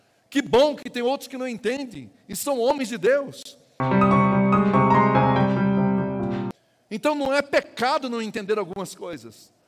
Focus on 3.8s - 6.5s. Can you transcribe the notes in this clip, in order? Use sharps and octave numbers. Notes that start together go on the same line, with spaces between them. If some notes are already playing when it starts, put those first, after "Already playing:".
Already playing: C3 C#6
G3
D#6
C3 C#6
G3
G#3 D#6
C3 C#6
A#5
G#3 C6
C3 G#5
G3 G5
G3
C3
G3
A#2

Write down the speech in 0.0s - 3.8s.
Que bom que tem outros que não entendem, e são homens de Deus.